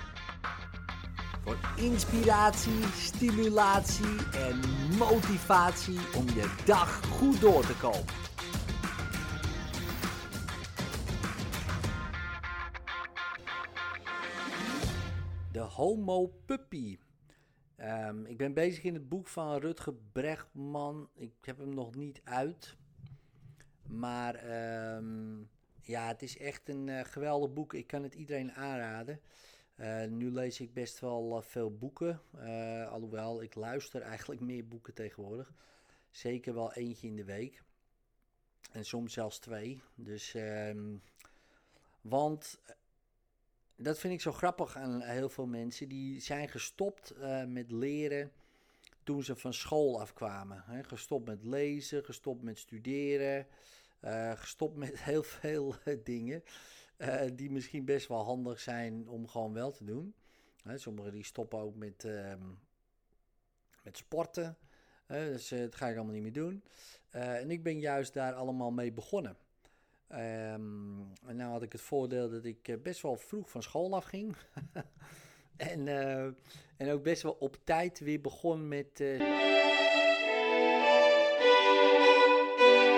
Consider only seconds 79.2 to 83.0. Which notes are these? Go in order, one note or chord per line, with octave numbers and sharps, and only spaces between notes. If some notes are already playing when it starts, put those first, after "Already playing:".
Already playing: D4 G4
E5
B3 E4 A4
D5
D4 G4 B4
B4
B3 D4 G4 B4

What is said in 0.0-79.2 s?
Voor inspiratie, stimulatie en motivatie om je dag goed door te komen. De Homo Puppy. Ehm, ik ben bezig in het boek van Rutger Bregman. Ik heb hem nog niet uit. Maar ehm, ja, het is echt een uh, geweldig boek. Ik kan het iedereen aanraden. Uh, nu lees ik best wel uh, veel boeken. alhoewel, ik luister eigenlijk meer boeken tegenwoordig. Zeker wel eentje in de week. En soms zelfs twee. Dus, um, want dat vind ik zo grappig aan heel veel mensen. Die zijn gestopt met leren toen ze van school afkwamen. Gestopt met lezen, gestopt met studeren, uh, gestopt met heel veel dingen uh, die misschien best wel handig zijn om gewoon wel te doen. Sommigen die stoppen ook met, uh, met sporten, dus eh, dat ga ik allemaal niet meer doen. en ik ben juist daar allemaal mee begonnen. Um, en nou had ik het voordeel dat ik best wel vroeg van school afging. En, en ook best wel op tijd weer begon met